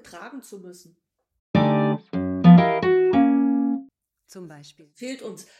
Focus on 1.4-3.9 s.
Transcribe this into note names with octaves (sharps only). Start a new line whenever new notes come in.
D3 A3 D#4 G4 D5 G#5
F#2
F3 B3
E4 G4 A#4 D#5 F5
F#4
A#3 C#4